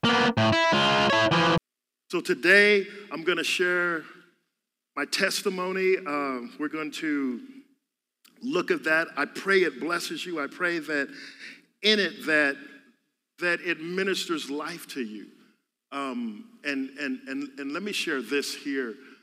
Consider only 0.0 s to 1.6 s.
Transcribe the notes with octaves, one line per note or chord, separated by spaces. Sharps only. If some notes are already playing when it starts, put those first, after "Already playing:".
A#3 B3
A2
E4
G#3 F4
E4 C#5
E3 F3